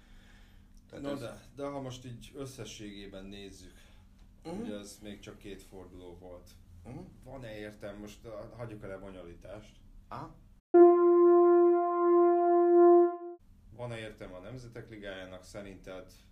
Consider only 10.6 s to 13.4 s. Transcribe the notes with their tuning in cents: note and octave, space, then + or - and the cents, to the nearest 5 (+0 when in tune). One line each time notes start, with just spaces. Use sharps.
F4 -5